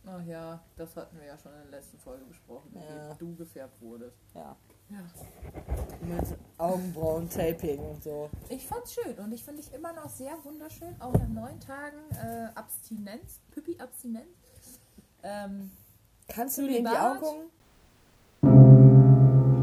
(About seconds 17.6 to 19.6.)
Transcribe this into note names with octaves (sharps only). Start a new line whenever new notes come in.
C#2 C3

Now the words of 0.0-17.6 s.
Ach ja, das hatten wir ja schon in der letzten Folge besprochen, Ja. wie du gefärbt wurdest. Ja, Ja. mit Augenbrauen, Taping und so. Ich fand's schön und ich finde dich immer noch sehr wunderschön, auch nach neun Tagen äh, Abstinenz, Püppi-Abstinenz. Ähm, Kannst du mir in die Zölibat? Augen gucken?